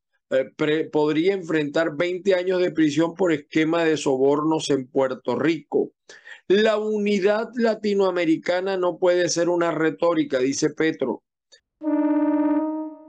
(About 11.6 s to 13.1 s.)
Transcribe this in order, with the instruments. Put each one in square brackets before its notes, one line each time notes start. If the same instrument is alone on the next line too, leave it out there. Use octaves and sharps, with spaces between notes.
[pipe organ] D4 [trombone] D#4